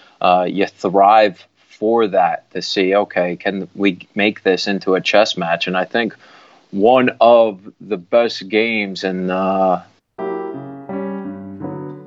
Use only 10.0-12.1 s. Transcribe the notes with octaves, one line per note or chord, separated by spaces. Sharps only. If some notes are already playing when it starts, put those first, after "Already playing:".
F#3 A#3 E4 G4
C#3
G3 C#4
G2
D3 F#3 B3